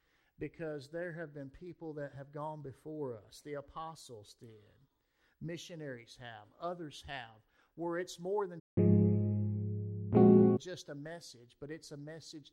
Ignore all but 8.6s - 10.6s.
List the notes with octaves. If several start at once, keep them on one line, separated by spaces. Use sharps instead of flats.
G#2 F3 G#3
A#2 F3 G#3 C4 F#4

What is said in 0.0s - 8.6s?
Because there have been people that have gone before us. The apostles did, missionaries have, others have, where it's more than